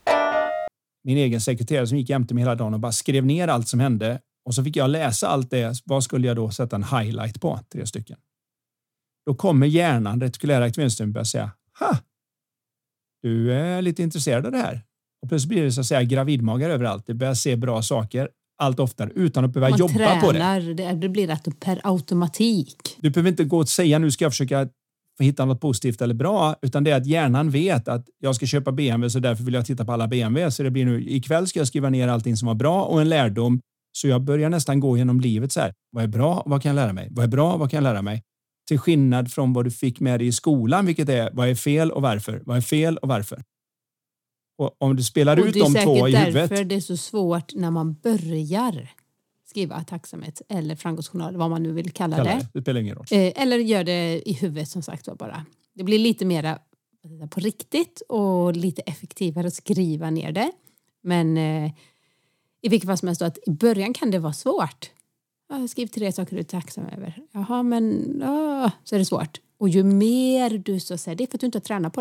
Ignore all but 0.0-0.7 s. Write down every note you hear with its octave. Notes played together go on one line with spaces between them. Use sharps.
B2 G3 A#3 D4 D5 E5
D#5 F5